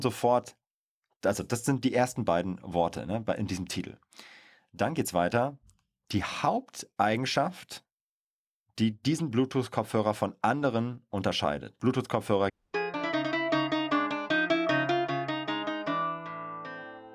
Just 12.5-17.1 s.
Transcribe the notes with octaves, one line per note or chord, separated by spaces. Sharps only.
F3 G#4
D4
E4
C#3 D#4
D#4
E4
C#3 D#4
D#4
G#3 D4
D4
F3 D#4
E4
C#3 D#4
F4
C#3 F4
D#4
G#3 D#4
D#4
E3 D4
A2
C4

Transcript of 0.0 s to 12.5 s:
sofort, also das sind die ersten beiden Worte ne, in diesem Titel. Dann geht's weiter. Die Haupteigenschaft, die diesen Bluetooth-Kopfhörer von anderen unterscheidet. Bluetooth-Kopfhörer